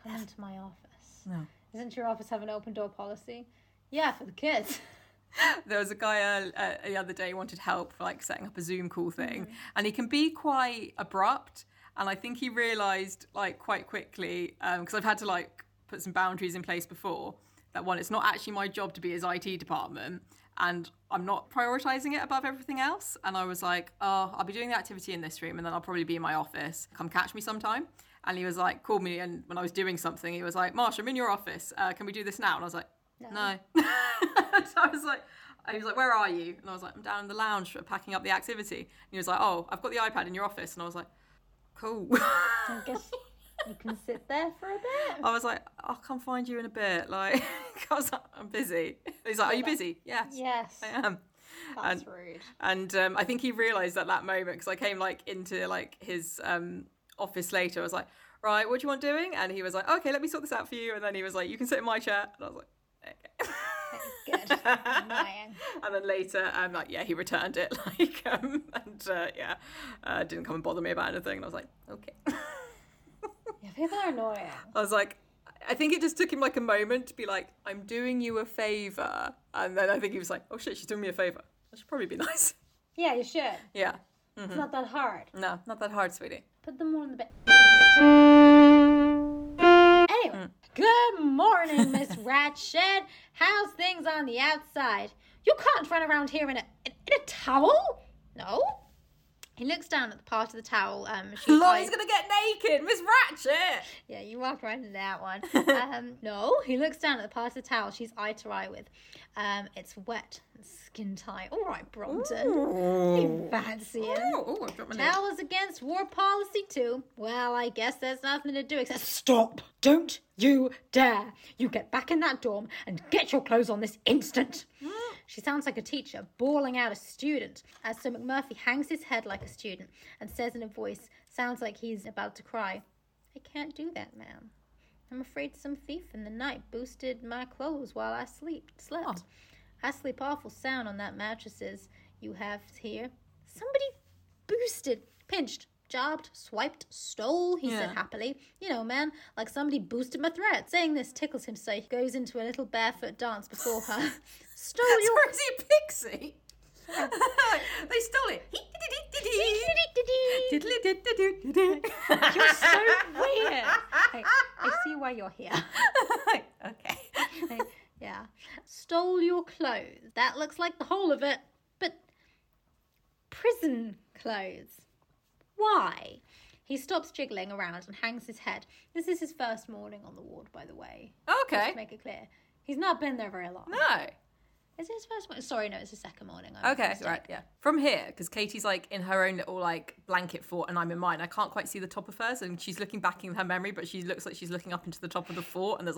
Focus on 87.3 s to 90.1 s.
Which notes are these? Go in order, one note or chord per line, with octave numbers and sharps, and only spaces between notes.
G5
D4
F4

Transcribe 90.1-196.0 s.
Anyway, good morning, Miss Ratchet. How's things on the outside? You can't run around here in a in, in a towel. No. He looks down at the part of the towel. Um, Lottie's gonna get naked, Miss Ratchet. Yeah, you walked right into that one. um, no, he looks down at the part of the towel she's eye to eye with. Um, it's wet and skin tight. All right, Bromden. You fancy it? Oh, oh, dropped. Towels against war policy too. Well, I guess there's nothing to do except stop. Don't you dare. You get back in that dorm and get your clothes on this instant. She sounds like a teacher bawling out a student as Sir McMurphy hangs his head like a student and says in a voice sounds like he's about to cry, I can't do that, ma'am. I'm afraid some thief in the night boosted my clothes while I sleep slept. Oh. I sleep awful sound on that mattresses you have here. Somebody boosted, pinched, jobbed, swiped, stole, he Yeah. said happily. You know, man, like somebody boosted my threat. Saying this tickles him so he goes into a little barefoot dance before her. stole your Or is a pixie? they stole it. You're so weird. Hey, I see why you're here. okay. yeah. Stole your clothes. That looks like the whole of it. But prison clothes. Why? He stops jiggling around and hangs his head. This is his first morning on the ward, by the way. Just to Okay. make it clear. He's not been there very long. No. Is it his first morning? Sorry, no, it's his second morning. I'm Okay, right, yeah. From here, because Katie's like in her own little like blanket fort, and I'm in mine. I can't quite see the top of hers, and she's looking back in her memory, but she looks like she's looking up into the top of the fort, and there's